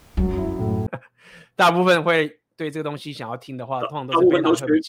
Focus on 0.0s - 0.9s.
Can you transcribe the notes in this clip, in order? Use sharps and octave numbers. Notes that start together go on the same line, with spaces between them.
F#2 F#3
E4
A2